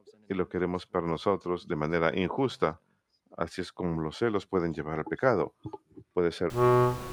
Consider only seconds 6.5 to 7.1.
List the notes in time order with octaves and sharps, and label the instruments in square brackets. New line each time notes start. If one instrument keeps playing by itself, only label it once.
[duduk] B2